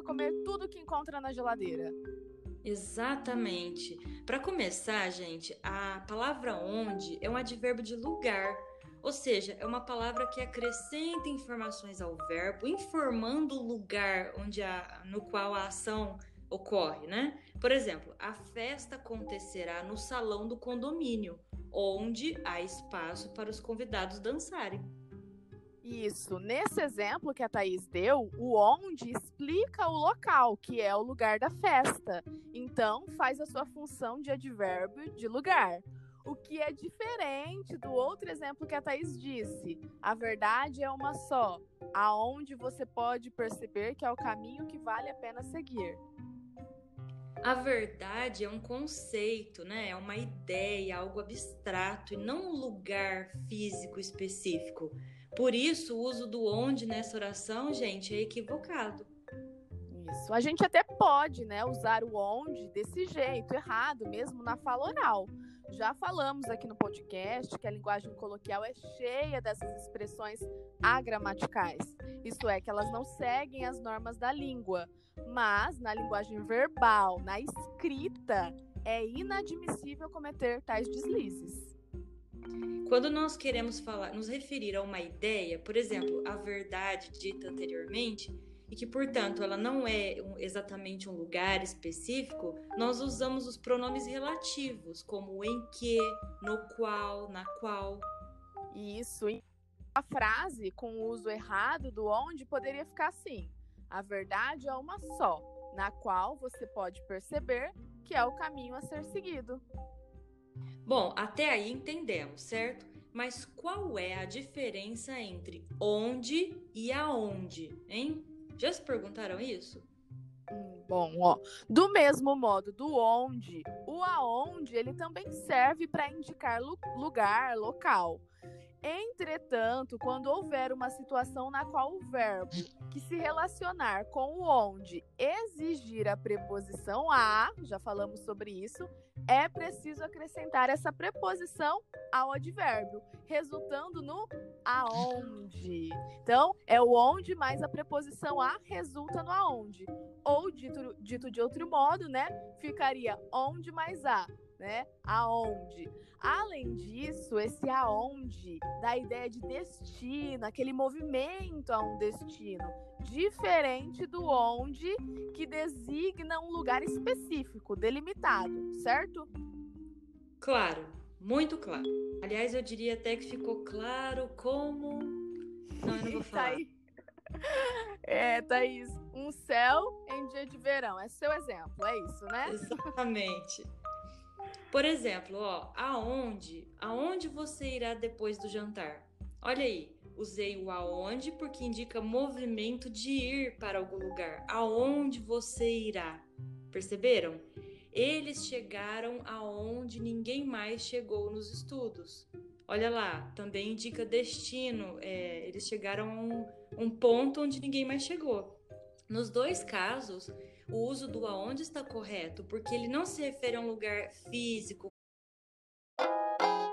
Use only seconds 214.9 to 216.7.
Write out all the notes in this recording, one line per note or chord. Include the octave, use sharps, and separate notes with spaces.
E4 F4 G4 B4 C5 D#5 G#5
F#3 E4 G#4 C5 C#5 G5 A#5 B5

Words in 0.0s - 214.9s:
a comer tudo que encontra na geladeira. Exatamente. Para começar, gente, a palavra onde é um advérbio de lugar. Ou seja, é uma palavra que acrescenta informações ao verbo, informando o lugar onde a, no qual a ação ocorre, né? Por exemplo, a festa acontecerá no salão do condomínio, onde há espaço para os convidados dançarem. Isso. Nesse exemplo que a Thaís deu, o onde explica o local, que é o lugar da festa. Então, faz a sua função de advérbio de lugar. O que é diferente do outro exemplo que a Thaís disse. A verdade é uma só, aonde você pode perceber que é o caminho que vale a pena seguir. A verdade é um conceito, né? É uma ideia, algo abstrato e não um lugar físico específico. Por isso, o uso do onde nessa oração, gente, é equivocado. Isso. A gente até pode, né, usar o onde desse jeito, errado, mesmo na fala oral. Já falamos aqui no podcast que a linguagem coloquial é cheia dessas expressões agramaticais. Isto é, que elas não seguem as normas da língua. Mas na linguagem verbal, na escrita, é inadmissível cometer tais deslizes. Quando nós queremos falar, nos referir a uma ideia, por exemplo, a verdade dita anteriormente, e que, portanto, ela não é exatamente um lugar específico, nós usamos os pronomes relativos, como em que, no qual, na qual. Isso. A frase com o uso errado do onde poderia ficar assim: a verdade é uma só, na qual você pode perceber que é o caminho a ser seguido. Bom, até aí entendemos, certo? Mas qual é a diferença entre onde e aonde, hein? Já se perguntaram isso? Hum, bom, ó, do mesmo modo do onde, o aonde ele também serve para indicar lu lugar, local. Entretanto, quando houver uma situação na qual o verbo que se relacionar com o onde exigir a preposição a, já falamos sobre isso, é preciso acrescentar essa preposição ao advérbio, resultando no aonde. Então, é o onde mais a preposição a resulta no aonde. Ou dito, dito de outro modo, né? Ficaria onde mais a né? Aonde. Além disso, esse aonde dá a ideia de destino, aquele movimento a um destino, diferente do onde que designa um lugar específico, delimitado, certo? Claro, muito claro. Aliás, eu diria até que ficou claro como. Não, eu não vou falar. É, Thaís, um céu em dia de verão. É seu exemplo, é isso, né? Exatamente. Por exemplo, ó, aonde, aonde você irá depois do jantar? Olha aí, usei o aonde porque indica movimento de ir para algum lugar. Aonde você irá? Perceberam? Eles chegaram aonde ninguém mais chegou nos estudos. Olha lá, também indica destino. É, eles chegaram a um, um ponto onde ninguém mais chegou. Nos dois casos, o uso do aonde está correto, porque ele não se refere a um lugar físico,